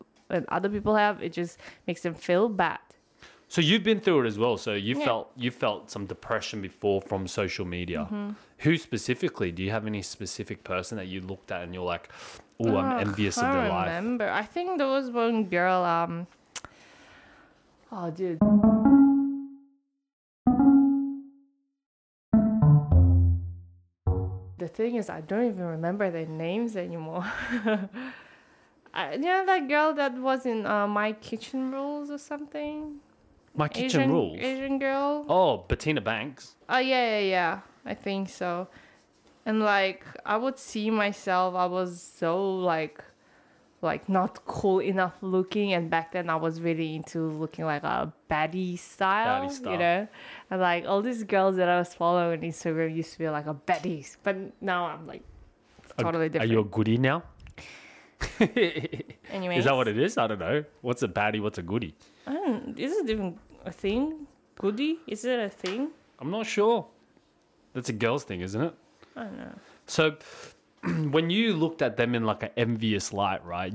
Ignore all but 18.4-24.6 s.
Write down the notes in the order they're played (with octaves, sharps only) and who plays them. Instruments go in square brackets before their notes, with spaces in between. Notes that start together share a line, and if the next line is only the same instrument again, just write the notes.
[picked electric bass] G#3
A3
C#4
B3
C#4
A3
D3
F2
F#2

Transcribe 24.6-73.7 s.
The thing is, I don't even remember their names anymore. I, you know that girl that was in uh, My Kitchen Rules or something. My kitchen Asian, rules Asian girl. oh bettina banks Oh yeah, yeah, yeah. I think so. And like I would see myself, I was so like like not cool enough looking and back then I was really into looking like a baddie style, Baddie style. you know. And like all these girls that I was following on Instagram used to be like a baddies, but now I'm like totally Are different. Are you a goodie now? Anyways, Is that what it is? I don't know. What's a baddie? What's a goodie? I don't, is it even a thing? Goodie? Is it a thing? I'm not sure. That's a girl's thing, isn't it? I don't know. So when you looked at them in like an envious light, right?